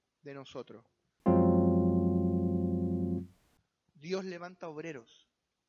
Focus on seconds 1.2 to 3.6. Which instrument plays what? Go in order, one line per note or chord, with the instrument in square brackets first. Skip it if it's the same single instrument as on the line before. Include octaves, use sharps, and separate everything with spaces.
[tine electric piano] F#2 F3 F#3 G#3 C4 F4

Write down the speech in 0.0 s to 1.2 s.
de nosotros.